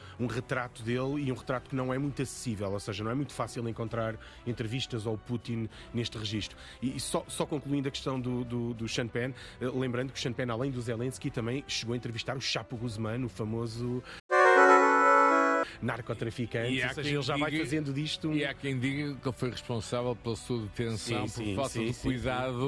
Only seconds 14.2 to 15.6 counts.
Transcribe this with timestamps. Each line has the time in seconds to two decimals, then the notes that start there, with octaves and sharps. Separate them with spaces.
14.31 F#4 C5 D5
14.39 C#5
14.44 A#4 C5
14.56 C#4 A4 B4
14.68 A4 B4
14.81 A4
15.05 C#4
15.30 E4